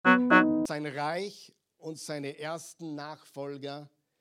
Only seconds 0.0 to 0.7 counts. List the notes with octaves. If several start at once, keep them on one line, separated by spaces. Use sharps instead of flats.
F#3 B3
F#3 D#4